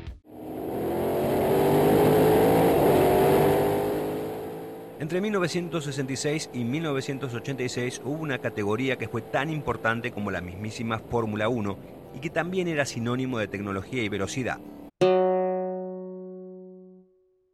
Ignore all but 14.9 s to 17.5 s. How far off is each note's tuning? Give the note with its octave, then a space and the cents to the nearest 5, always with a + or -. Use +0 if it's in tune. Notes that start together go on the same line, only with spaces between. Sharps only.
F#3 +0 D#5 -45